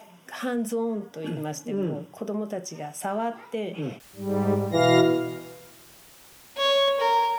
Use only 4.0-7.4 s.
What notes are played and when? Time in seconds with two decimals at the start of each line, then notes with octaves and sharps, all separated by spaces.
4.16 G#2 G3
4.72 B2 E3 F5 A#6
6.58 C#5
7.00 A#4